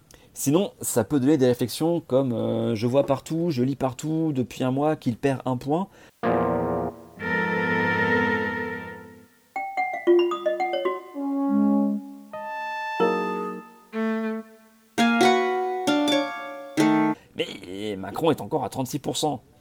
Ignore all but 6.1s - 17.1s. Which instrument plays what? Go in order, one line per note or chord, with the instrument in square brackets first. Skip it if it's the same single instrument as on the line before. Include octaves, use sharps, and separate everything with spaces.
[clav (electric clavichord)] E2 A#2 F3 A#3
[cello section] F2 G#2 B3 A4 A#4
[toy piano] G5
F#5
F5
F4
B5
D#6
D#5
F#5
C#5
F#4
[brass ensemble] C#4
[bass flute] G#3
[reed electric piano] D#5 [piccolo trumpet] A5
[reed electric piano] F#3 A#3 D#4 [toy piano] E4 A#4 [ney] G#4
[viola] A3
[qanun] A#3 F5 G#5
F#4 B4 F#5
D4 F5
C#5 D6
D#3 A3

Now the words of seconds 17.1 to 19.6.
mais Macron est encore à 36%.